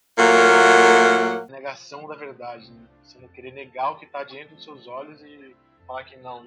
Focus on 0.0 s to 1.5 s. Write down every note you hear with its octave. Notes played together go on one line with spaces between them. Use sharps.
A#2 F#3 A3 A#3 A#4 F#5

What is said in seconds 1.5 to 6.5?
negação da verdade, né? Você não querer negar o que está diante dos seus olhos e falar que não,